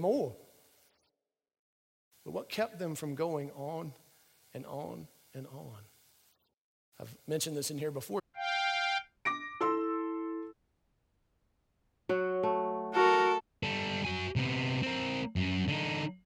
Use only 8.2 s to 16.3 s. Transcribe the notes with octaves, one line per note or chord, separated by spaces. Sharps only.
F5 G5
D6 A#6 D7
E4 A4 C6 E6
F#3 F#4
A3
F#4 A4 A#4
G3 A4
F#4 G#5
C3 B3
C4 A#4
F#2
D3 D#4